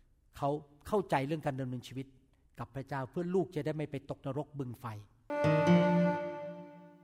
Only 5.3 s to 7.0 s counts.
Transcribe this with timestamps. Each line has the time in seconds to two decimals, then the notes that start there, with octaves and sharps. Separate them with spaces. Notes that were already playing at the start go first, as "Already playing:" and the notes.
Already playing: D4
5.44 D#3
5.67 F3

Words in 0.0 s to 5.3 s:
เขาเข้าใจเรื่องการดำเนินชีวิตกับพระเจ้าเพื่อลูกจะได้ไม่ไปตกนรกบึงไฟ